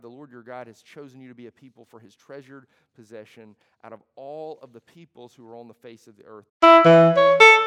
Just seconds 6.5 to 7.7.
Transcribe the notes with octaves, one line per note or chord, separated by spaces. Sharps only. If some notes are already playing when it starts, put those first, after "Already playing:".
E4
E3
C#5
A4